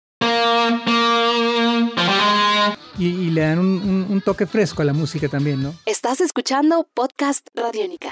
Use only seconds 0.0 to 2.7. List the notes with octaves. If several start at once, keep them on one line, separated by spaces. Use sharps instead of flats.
A#3
A#3
F3
G3
G#3